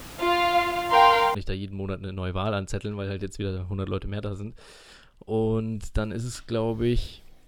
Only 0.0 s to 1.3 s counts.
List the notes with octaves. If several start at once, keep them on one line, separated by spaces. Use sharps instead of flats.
F4 F5
A#4 F5 G5 C6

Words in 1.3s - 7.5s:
nicht da jeden Monat eine neue Wahl anzetteln, weil halt jetzt wieder 100 Leute mehr da sind. Und dann ist es, glaube ich,